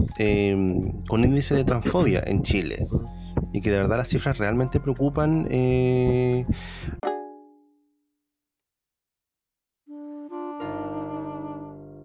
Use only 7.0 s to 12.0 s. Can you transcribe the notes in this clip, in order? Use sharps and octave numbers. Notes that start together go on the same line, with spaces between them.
D4 F#4 G#4
D4
D4 F4
G1 D#4 F4 A#4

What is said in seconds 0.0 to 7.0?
eh, con índice de transfobia en Chile. Y que de verdad las cifras realmente preocupan eh,